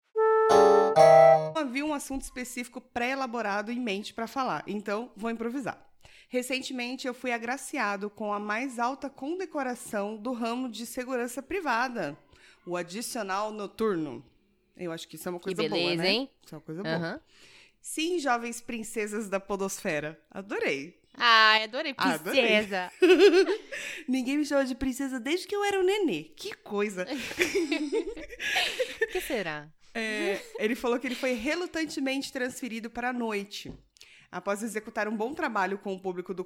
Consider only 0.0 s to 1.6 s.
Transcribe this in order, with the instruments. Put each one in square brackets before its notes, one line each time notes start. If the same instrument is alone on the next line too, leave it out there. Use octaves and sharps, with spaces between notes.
[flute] A4
[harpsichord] G3 C#4 F4 [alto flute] G#4
[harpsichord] D#3 C#5 [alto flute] E5 [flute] G5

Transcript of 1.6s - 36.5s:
havia um assunto específico pré-elaborado em mente para falar, então vou improvisar. Recentemente eu fui agraciado com a mais alta condecoração do ramo de segurança privada, o adicional noturno. Eu acho que isso é uma coisa boa, beleza, né? hein? Isso é uma coisa boa. Sim, jovens princesas da podosfera. Adorei. Ai, adorei, Ah, adorei. princesa. Ninguém me chama de princesa desde que eu era um nenê. Que coisa. O que será? É, ele falou que ele foi relutantemente transferido para a noite. Após executar um bom trabalho com o público do